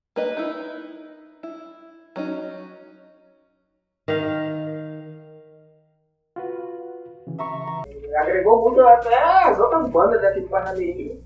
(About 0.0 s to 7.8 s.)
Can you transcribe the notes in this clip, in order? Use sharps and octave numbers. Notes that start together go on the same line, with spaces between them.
A#3 B4 D#5
D#4 E4
E4
F#3 C#4 D#4
D#3 F5
F4 F#4 B4
C#3 E3
E5 A#5 C#6
A#5